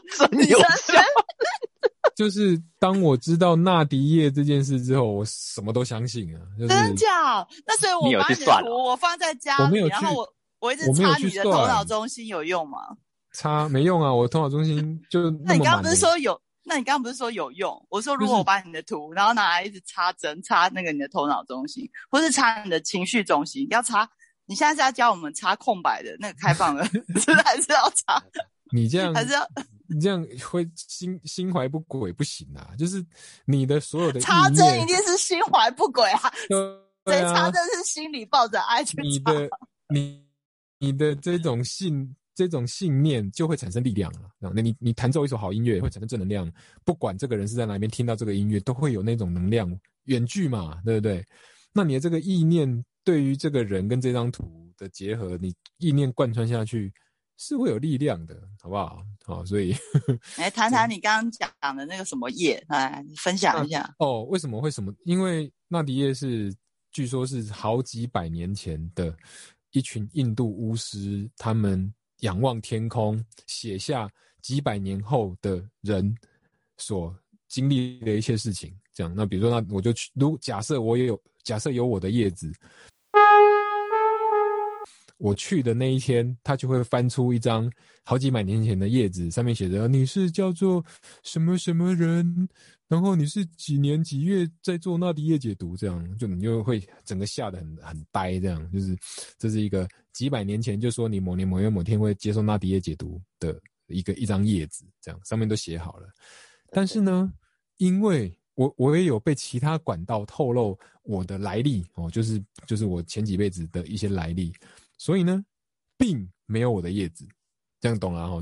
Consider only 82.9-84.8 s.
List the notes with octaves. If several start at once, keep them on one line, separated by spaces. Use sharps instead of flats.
G#4
A4
G#4